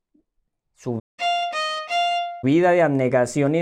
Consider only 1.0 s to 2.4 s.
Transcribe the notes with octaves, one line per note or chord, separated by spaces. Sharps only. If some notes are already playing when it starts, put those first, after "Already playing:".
F5
D#5
F5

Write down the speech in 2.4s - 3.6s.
vida de abnegación y